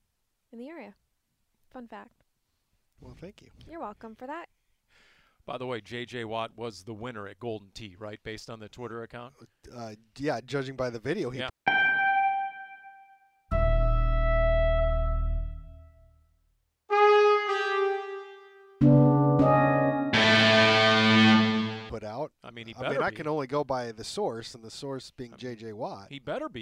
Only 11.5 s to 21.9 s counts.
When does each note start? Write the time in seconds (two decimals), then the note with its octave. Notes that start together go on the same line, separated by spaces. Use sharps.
11.68 G5
13.52 D#1 E5
16.91 G#4
17.47 G4
18.81 C#3 B3 D4
19.39 C#4 D#5
20.14 A2 A3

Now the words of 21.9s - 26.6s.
put out, I mean, he I mean, better I be. can only go by the source, and the source being J.J. Watt. He better be.